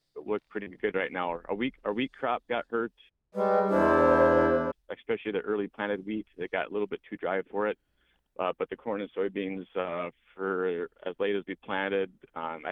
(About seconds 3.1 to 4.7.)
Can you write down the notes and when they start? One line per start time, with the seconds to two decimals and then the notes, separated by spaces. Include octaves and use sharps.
3.35 G3 G#3 B4
3.70 E2 D4 E4 C5